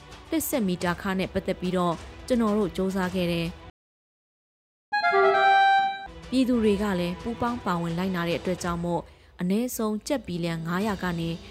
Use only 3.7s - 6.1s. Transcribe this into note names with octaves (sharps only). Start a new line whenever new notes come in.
G#5
F5
G4
E5
G5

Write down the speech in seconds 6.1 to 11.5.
ပြည်သူတွေကလည်းပူပေါင်းပါဝင်လိုက်နာတဲ့အတွက်ကြောင့်မို့ အ ਨੇ ဆုံးကြက်ဘီလီယံ900ကနေ